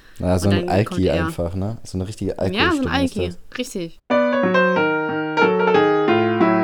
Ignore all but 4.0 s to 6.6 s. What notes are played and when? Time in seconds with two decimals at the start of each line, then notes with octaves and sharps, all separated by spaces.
4.10 B3 D5
4.33 C#5
4.43 F#3
4.54 C5
4.76 D#3 A#4
5.09 D#3
5.37 A#4
5.42 F#3 A4
5.59 A#4
5.67 A4
5.74 D#3 G#4
6.08 A2 F4
6.40 F#3 E4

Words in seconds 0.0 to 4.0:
Ja, so ein Alki einfach, ne? So eine richtige Alki. Ja, so ein Alki, richtig.